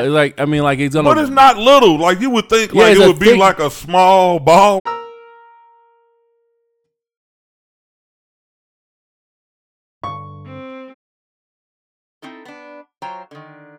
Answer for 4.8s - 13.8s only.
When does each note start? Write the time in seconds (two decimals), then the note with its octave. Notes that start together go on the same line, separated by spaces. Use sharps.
4.85 A#4 A#5 E6
10.04 G2 D3 C#6
10.45 C4
12.22 C4 D#4 E4 A4
12.45 B3 D4
13.02 F#3 F4 C5 C#5 G5 A#5
13.31 D3 D#3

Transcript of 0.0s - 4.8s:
it's like I mean, like it's gonna. But it's not little. Like you would think, Yeah, like it a would be thick- like a small ball.